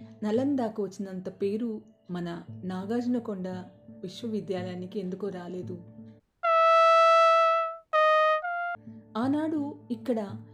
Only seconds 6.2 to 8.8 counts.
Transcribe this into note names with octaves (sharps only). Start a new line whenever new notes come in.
E5
D#5
F5